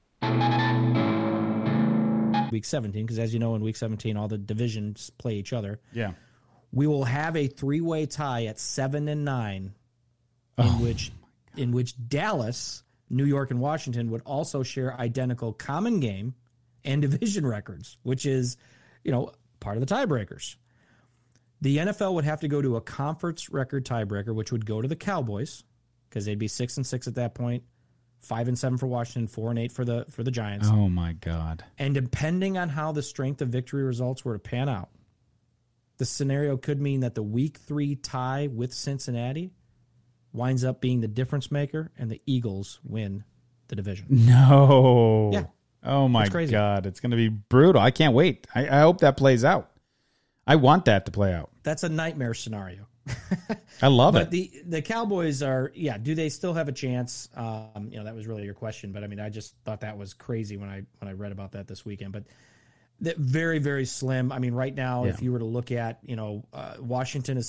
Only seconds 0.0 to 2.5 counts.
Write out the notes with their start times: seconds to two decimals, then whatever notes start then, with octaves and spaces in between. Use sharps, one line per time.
0.22 B2 A3 E4 A5
0.41 G#5
0.51 G#5
0.59 A5
0.95 A2 E3 G#3 C#4 E4
1.66 C#3 E3 A3
2.34 G#5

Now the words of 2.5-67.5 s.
week 17. Because as you know, in week 17, all the divisions play each other. Yeah. We will have a three way tie at seven and nine, in oh, which in which Dallas, New York, and Washington would also share identical common game and division records, which is, you know, part of the tiebreakers. The NFL would have to go to a conference record tiebreaker, which would go to the Cowboys because they'd be six and six at that point, five and seven for Washington, four and eight for the for the Giants. Oh my God. And depending on how the strength of victory results were to pan out, the scenario could mean that the week three tie with Cincinnati winds up being the difference maker and the Eagles win the division. No. Yeah. Oh my It's. God. It's going to be brutal. I can't wait. I, I hope that plays out. I want that to play out. That's a nightmare scenario. I love But it. the the Cowboys are yeah. Do they still have a chance? Um, you know that was really your question, but I mean I just thought that was crazy when I when I read about that this weekend. But that very very slim. I mean right now, if you were to look at you know uh, Washington is